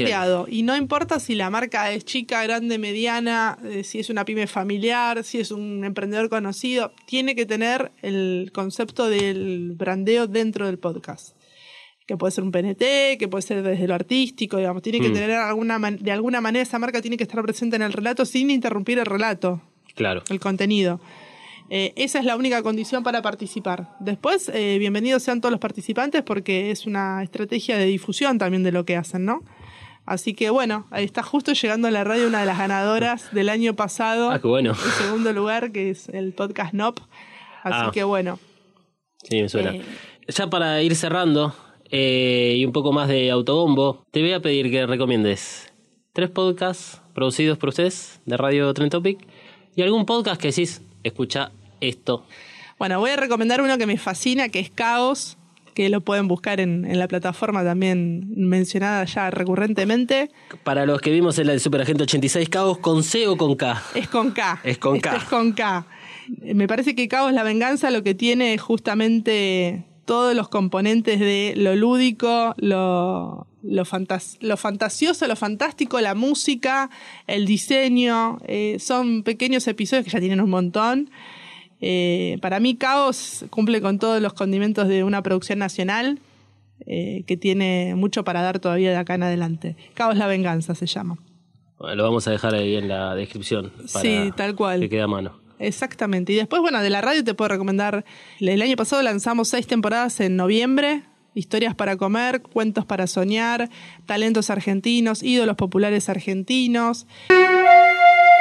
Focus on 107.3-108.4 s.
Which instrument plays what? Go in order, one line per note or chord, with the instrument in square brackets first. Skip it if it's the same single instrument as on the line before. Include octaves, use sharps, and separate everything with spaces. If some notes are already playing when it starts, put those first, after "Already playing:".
Already playing: [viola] F#4 [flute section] F#5
[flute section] F5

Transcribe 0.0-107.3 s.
brandeado. Y no importa si la marca es chica, grande, mediana, eh, si es una pyme familiar, si es un emprendedor conocido. Tiene que tener el concepto del brandeo dentro del podcast. Que puede ser un PNT, que puede ser desde lo artístico, digamos. Tiene que Mm. tener alguna man- de alguna manera esa marca tiene que estar presente en el relato sin interrumpir el relato Claro. el contenido. Eh, esa es la única condición para participar. Después, eh, bienvenidos sean todos los participantes porque es una estrategia de difusión también de lo que hacen, ¿no? Así que bueno, ahí está justo llegando a la radio una de las ganadoras del año pasado. Ah, qué bueno. En segundo lugar, que es el podcast NOP. Así Ah. que bueno. Sí, me suena. Eh. Ya para ir cerrando y un poco más de autobombo, te voy a pedir que recomiendes tres podcasts producidos por ustedes de Radio Trend Topic y algún podcast que decís, escucha esto. Bueno, voy a recomendar uno que me fascina, que es Caos, que lo pueden buscar en, en la plataforma también mencionada ya recurrentemente. Para los que vimos en la de Superagente 86 Caos, ¿con C o con K? Es con K. Es con Este K. Es con K. Me parece que Caos la venganza lo que tiene es justamente todos los componentes de lo lúdico, lo, lo, fantas- lo fantasioso, lo fantástico, la música, el diseño. eh, son pequeños episodios que ya tienen un montón. Eh, para mí Caos cumple con todos los condimentos de una producción nacional eh, que tiene mucho para dar todavía de acá en adelante. Caos la venganza se llama. Bueno, lo vamos a dejar ahí en la descripción. Para Sí, tal cual. Que quede a mano. Exactamente. Y después, bueno, de la radio te puedo recomendar. El año pasado lanzamos seis temporadas en noviembre. Historias para comer, cuentos para soñar, talentos argentinos, ídolos populares argentinos,